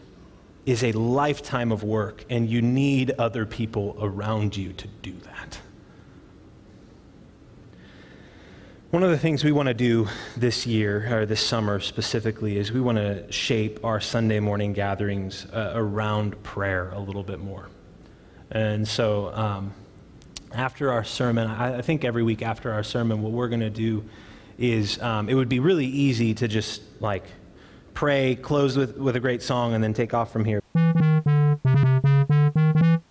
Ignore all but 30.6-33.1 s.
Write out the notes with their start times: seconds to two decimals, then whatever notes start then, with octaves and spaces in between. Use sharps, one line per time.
30.75 E3
30.95 E3
31.00 D#3
31.26 D3
31.65 C3
31.74 C#3
31.83 C3
32.04 C#3
32.30 D3
32.56 D#3
32.75 D#3
32.81 E3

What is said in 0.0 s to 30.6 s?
is a lifetime of work, and you need other people around you to do that. One of the things we want to do this year, or this summer specifically, is we want to shape our Sunday morning gatherings uh, around prayer a little bit more. And so, um, after our sermon, I, I, think every week after our sermon, what we're going to do is um, it would be really easy to just like pray, close with, with a great song, and then take off from here.